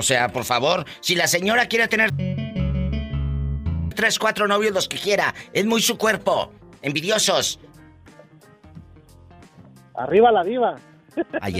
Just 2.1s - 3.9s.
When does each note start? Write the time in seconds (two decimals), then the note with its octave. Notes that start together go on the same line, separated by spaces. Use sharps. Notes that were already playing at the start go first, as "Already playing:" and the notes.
Already playing: F#2 C#3
2.19 F#3
2.38 A3
2.56 C#2 C#3 F#3
2.74 F#3
2.92 A3
3.10 C#2 C#3
3.65 E2 C#3